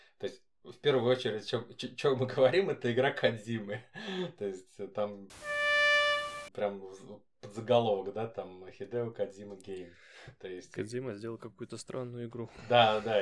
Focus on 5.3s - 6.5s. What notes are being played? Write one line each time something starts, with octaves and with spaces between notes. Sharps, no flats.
D5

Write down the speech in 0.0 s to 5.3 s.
то есть в первую очередь, что мы говорим, это игра Кадзимы. То есть там